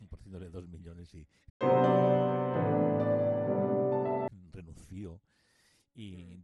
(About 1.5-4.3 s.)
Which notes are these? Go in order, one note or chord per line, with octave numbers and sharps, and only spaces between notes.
C3 F#3 B3 D4 C5
D5
A2 E3 B3 D4
D5
C3 G3 B3 D4
A5
E5